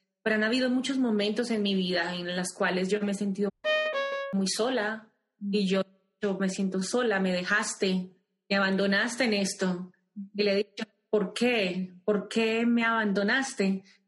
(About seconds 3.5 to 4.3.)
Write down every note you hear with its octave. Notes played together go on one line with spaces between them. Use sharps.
D#5
C#5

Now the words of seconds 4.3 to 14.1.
muy sola y yo, yo me siento sola, me dejaste, me abandonaste en esto. Y le he dicho, ¿por qué? ¿Por qué me abandonaste?